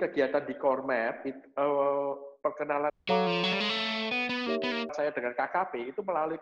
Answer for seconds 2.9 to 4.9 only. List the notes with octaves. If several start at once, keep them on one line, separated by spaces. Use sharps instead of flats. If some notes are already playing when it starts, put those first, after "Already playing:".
F#3 A4 C#5 F5 A#5 D6
F3
F#3
G3
G#3
A3
B3
B3
A#3 D#4 G4 A#4 C#5 E5
B3
A#3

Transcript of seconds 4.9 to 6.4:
saya dengan KKP itu melalui